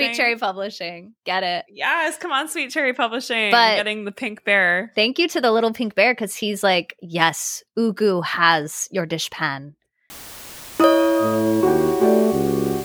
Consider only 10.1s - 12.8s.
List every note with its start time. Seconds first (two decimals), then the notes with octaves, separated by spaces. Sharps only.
10.80 E4 C#5 D#5 D#6
11.22 A2
11.63 D#2 F#4 G4
12.01 A3 F#4 G4 D5
12.33 C#2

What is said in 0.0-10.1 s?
Sweet Cherry Publishing. Get it? Yes, come on, Sweet Cherry Publishing. But getting the pink bear. Thank you to the little pink bear because he's like, yes, Ugu has your dishpan,